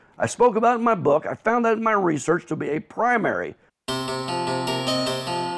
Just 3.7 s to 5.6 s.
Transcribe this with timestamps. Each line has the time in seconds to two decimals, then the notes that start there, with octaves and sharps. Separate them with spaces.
3.88 C3 C5
4.08 C3
4.28 F3
4.47 C3
4.67 C3 A#4
4.87 C4 D#5
5.07 C3 C5
5.27 F3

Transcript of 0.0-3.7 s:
I spoke about in my book. I found that in my research to be a primary